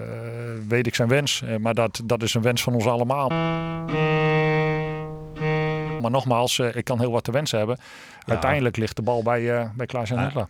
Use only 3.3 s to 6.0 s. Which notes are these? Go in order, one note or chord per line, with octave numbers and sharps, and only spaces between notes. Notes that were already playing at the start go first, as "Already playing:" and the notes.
Already playing: E3
D#3
D#3